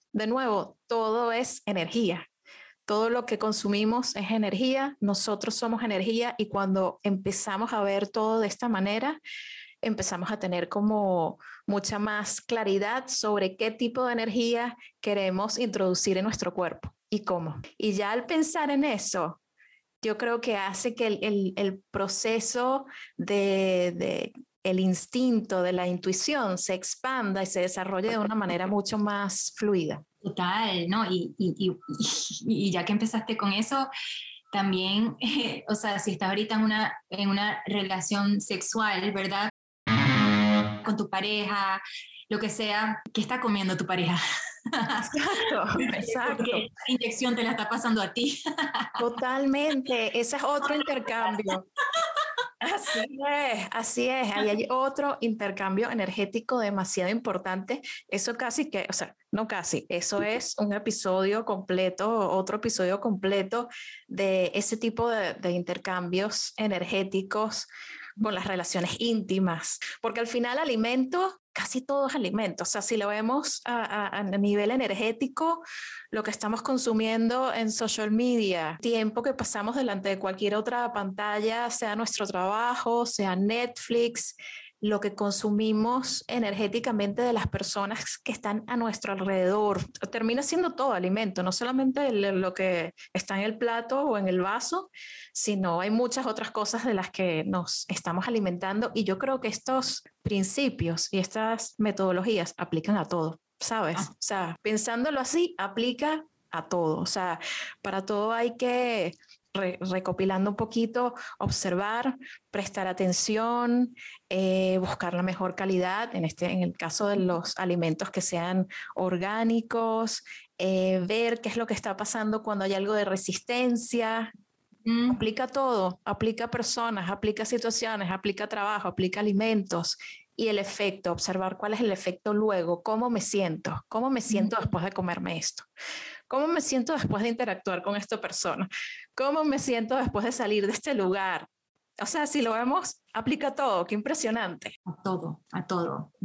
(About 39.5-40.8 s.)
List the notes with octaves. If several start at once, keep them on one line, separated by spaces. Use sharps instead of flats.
A2
C#3
C3
G#2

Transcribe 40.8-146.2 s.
Con tu pareja, lo que sea, ¿qué está comiendo tu pareja? Exacto, exacto. Porque inyección te la está pasando a ti. Totalmente, ese es otro intercambio. Así es, así es. Ahí hay otro intercambio energético demasiado importante. Eso casi que, o sea, no casi, eso es un episodio completo, otro episodio completo de ese tipo de, de intercambios energéticos con las relaciones íntimas, porque al final alimento casi todo es alimento. O sea, si lo vemos a, nivel energético, lo que estamos consumiendo en social media, tiempo que pasamos delante de cualquier otra pantalla, sea nuestro trabajo, sea Netflix, lo que consumimos energéticamente de las personas que están a nuestro alrededor. Termina siendo todo alimento, no solamente lo que está en el plato o en el vaso, sino hay muchas otras cosas de las que nos estamos alimentando y yo creo que estos principios y estas metodologías aplican a todo, ¿sabes? Ah. O sea, pensándolo así, aplica a todo. O sea, para todo hay que recopilando un poquito, observar, prestar atención, eh, buscar la mejor calidad, en, este, en el caso de los alimentos que sean orgánicos, eh, ver qué es lo que está pasando cuando hay algo de resistencia. Mm. Aplica todo, aplica personas, aplica situaciones, aplica trabajo, aplica alimentos y el efecto, observar cuál es el efecto luego, cómo me siento, cómo me siento después de comerme esto, cómo me siento después de interactuar con esta persona, cómo me siento después de salir de este lugar. O sea, si lo vemos, aplica todo, qué impresionante. A todo, a todo.